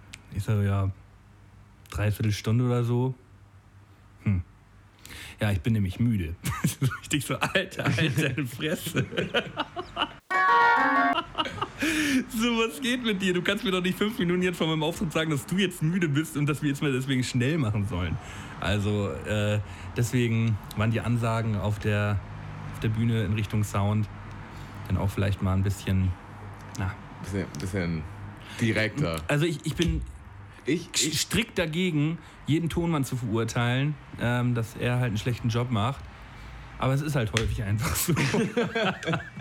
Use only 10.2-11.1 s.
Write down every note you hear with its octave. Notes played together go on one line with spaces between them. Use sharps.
F#4 C#5
A#4
A5
C4 C#4
F5